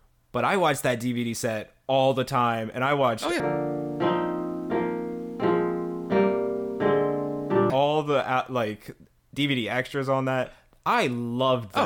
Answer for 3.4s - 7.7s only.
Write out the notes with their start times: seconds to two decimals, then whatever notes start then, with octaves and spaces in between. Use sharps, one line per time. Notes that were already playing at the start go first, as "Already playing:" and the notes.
Already playing: D3 F3 A#3
4.00 F3 C4 D#4
4.70 F3 A#3 F4
5.40 F3 G#3 C4
6.10 C3 G3 A#3
6.80 D3 G#3 C4
7.50 A#2 G3 D4